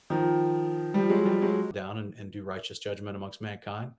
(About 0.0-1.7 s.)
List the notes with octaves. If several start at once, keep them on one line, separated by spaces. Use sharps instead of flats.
D#3 F3
F3 G3
F#3 G#3
F3 G3
F#3 G#3